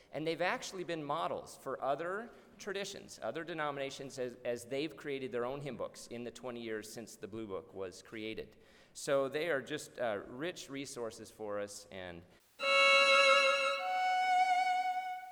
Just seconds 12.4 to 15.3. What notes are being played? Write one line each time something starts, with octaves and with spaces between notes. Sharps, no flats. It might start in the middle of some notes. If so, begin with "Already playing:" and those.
C#5 E6 F6
F#5